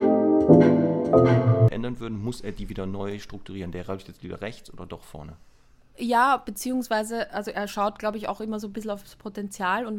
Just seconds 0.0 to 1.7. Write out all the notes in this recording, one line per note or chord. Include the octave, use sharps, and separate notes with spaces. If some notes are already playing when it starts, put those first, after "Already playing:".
Already playing: A3 C4 D#4 G4
E3 G#3 B3 D4 F4
B2 C4 F4 A4 C5 E5
A#2
A2
A#2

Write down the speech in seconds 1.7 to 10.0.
ändern würden, muss er die wieder neu strukturieren? Der läuft jetzt wieder rechts oder doch vorne? Ja, beziehungsweise, also er schaut, glaube ich, auch immer so ein bisschen aufs Potenzial und